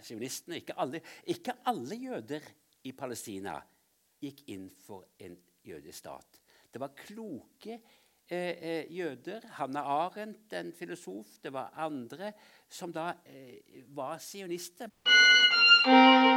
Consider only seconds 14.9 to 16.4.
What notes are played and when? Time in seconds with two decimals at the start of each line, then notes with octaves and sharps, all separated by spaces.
15.08 F#6 C7
15.52 F6
15.87 C4 A#4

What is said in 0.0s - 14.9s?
sionistene ikke alle, ikke alle jøder i Palestina gikk inn for en jødisk stat. Det var kloke eh, eh, jøder. Hanna Arendt, en filosof. Det var andre som da eh, var sionister,